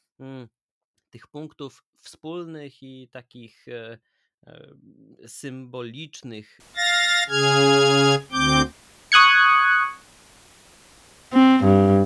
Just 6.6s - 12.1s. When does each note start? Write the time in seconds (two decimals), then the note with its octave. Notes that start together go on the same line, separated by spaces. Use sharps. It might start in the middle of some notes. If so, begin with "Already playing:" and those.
6.76 F5 A6 A#6
7.29 C#3 G#4 F6 G#6
8.32 D2 C4 D6 G6
9.12 C#6 D#6 F#6 G#6 C#7
11.34 C4
11.64 G2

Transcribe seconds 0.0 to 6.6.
mm, tych punktów wspólnych i takich e, e, symbolicznych